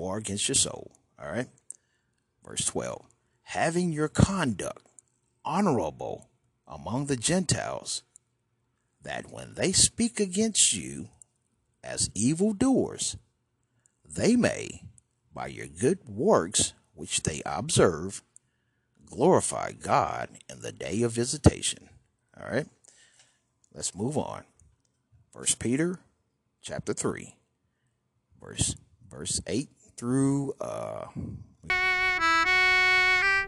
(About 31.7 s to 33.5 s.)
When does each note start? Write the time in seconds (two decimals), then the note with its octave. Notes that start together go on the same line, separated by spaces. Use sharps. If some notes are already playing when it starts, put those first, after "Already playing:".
Already playing: F#4
32.19 E4
32.45 F#4
33.22 G4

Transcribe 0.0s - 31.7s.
war against your soul. All right? Verse 12 having your conduct honorable among the Gentiles, that when they speak against you as evildoers, they may, by your good works which they observe, glorify God in the day of visitation. All right, let's move on. First Peter chapter 3, verse verse 8 through uh we're